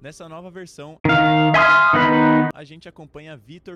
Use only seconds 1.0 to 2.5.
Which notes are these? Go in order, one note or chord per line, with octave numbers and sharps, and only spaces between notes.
D#3 F5
E5 G#5 C6 D#6 F6
D#3 B3 D#4 B4 B5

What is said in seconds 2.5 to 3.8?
a gente acompanha Victor